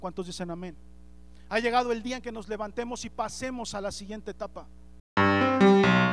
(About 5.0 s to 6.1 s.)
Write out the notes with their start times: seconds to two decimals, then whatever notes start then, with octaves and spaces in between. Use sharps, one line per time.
5.17 G2
5.41 C4
5.61 G3
5.83 B1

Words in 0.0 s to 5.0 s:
¿Cuántos dicen amén? Ha llegado el día en que nos levantemos y pasemos a la siguiente etapa